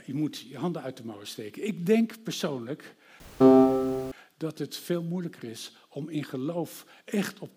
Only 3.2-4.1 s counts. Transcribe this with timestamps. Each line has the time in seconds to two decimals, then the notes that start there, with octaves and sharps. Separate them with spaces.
3.40 C3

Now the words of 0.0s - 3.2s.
je moet je handen uit de mouwen steken. Ik denk persoonlijk